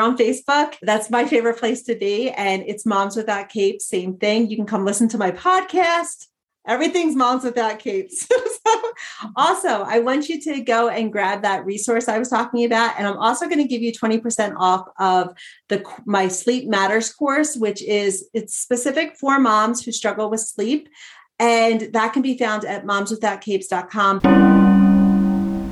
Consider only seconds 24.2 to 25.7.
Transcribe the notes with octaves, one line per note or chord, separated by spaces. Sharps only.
G3 A3 C4 C#4 E4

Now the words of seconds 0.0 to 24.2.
on Facebook, that's my favorite place to be. And it's Moms Without Capes, same thing. You can come listen to my podcast everything's moms without capes. so also, I want you to go and grab that resource I was talking about. And I'm also going to give you 20% off of the my sleep matters course, which is it's specific for moms who struggle with sleep. And that can be found at momswithoutcapes.com